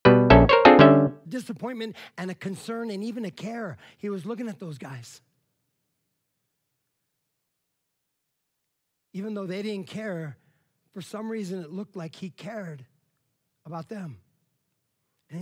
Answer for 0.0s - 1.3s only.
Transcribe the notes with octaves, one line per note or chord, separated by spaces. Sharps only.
B2 G3 B4
A#1 C#4 A4 E5
A#4 C5 C#5
C4 D4 F4 G#4 A4
D3 G3 C#4 E5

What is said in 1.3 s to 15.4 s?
disappointment and a concern and even a care. He was looking at those guys. Even though they didn't care, for some reason, it looked like he cared about them. And